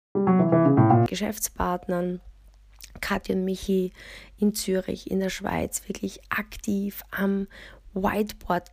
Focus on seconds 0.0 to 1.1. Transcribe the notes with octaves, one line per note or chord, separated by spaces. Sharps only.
G3
F#3
E3
E3
C#3
A2
A#2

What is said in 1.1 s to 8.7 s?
Geschäftspartnern Katja und Michi in Zürich, in der Schweiz, wirklich aktiv am Whiteboard